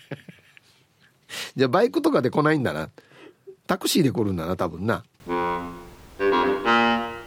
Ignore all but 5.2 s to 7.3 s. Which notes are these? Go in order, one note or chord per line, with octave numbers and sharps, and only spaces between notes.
F2
G2
F2
G2
A#2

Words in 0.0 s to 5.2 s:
じゃあバイクとかで来ないんだな。タクシーで来るんだな多分な。